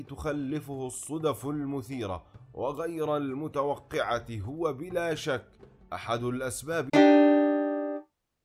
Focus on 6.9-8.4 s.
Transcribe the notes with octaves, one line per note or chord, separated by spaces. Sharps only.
D4 D#4 G4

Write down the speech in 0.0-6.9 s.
تخلفه الصدف المثيرة وغير المتوقعة هو بلا شك أحد الأسباب